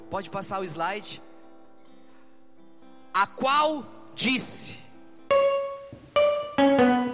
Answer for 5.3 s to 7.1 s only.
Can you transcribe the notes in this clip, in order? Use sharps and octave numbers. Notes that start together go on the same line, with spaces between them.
C#5
D5
C#4
B3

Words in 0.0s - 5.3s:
Pode passar o slide. A qual disse: